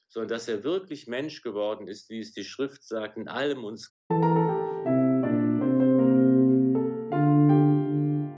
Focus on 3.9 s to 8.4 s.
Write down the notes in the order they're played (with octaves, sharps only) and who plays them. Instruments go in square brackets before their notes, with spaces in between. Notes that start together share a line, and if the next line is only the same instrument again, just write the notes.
[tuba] E3 [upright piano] A4 A5
[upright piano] A#4 A#5
A4 A5
G4 G5
[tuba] C3 [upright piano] E4 E5
[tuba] A#2 [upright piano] D4 D5
[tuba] C3 [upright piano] C4 C5
[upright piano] C4 C5
A#3 A#4
A4
[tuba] D3 [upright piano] F4 F5
[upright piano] G4 G5
[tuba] D3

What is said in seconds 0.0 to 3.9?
sondern dass er wirklich Mensch geworden ist, wie es die Schrift sagt, in allem uns